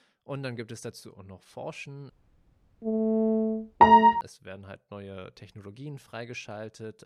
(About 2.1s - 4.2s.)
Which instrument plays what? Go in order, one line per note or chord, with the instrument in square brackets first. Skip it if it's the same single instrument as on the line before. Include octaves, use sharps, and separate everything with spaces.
[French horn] A3
[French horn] A3 [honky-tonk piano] A#5